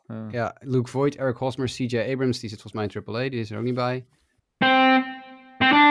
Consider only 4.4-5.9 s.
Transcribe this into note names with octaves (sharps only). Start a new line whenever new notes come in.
C4
C4
D4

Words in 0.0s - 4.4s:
Ja. ja. Luke Voigt, Eric Hosmer, CJ Abrams, die zit volgens mij in AAA, die is er ook niet bij.